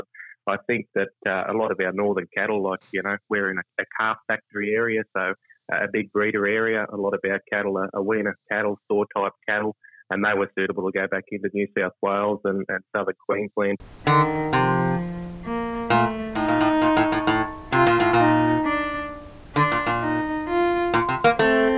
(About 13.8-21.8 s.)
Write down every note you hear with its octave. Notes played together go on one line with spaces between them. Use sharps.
D3 D#3
C3 F3
A#3
A#2 A3
A2 D#4
A#2
A2
A#2
A2
A2
A2
C3 F4
A#2
A2
A#2
D#4
D4
D3 D4
A#2
A#2
D#4
F4
A#2
C3
A#3
A3 C4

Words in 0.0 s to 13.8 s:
And I think that uh, a lot of our northern cattle, like, you know, we're in a, a calf factory area, so a big breeder area. A lot of our cattle are, are weaner cattle, store type cattle, and they were suitable to go back into New South Wales and, and southern Queensland